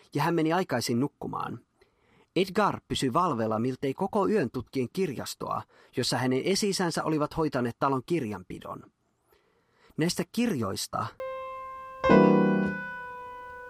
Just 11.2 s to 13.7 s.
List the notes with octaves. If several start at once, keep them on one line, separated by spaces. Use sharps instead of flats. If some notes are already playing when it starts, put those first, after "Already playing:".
Already playing: C5
C5
E3 G3 A#3 D4 F#4 B4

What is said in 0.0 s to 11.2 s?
ja hän meni aikaisin nukkumaan. Edgar pysyi valvella miltei koko yön tutkien kirjastoa, jossa hänen esisänsä olivat hoitaneet talon kirjanpidon. Näistä kirjoista,